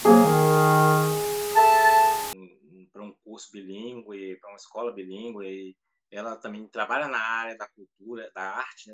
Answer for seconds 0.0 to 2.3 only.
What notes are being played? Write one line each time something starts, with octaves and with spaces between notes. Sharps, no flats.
C3 F#3 A#3 G#4
D#3
A4 E5 A5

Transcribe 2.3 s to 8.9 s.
para um curso bilíngue, para uma escola bilíngue. ela também trabalha na área da cultura, da arte, né?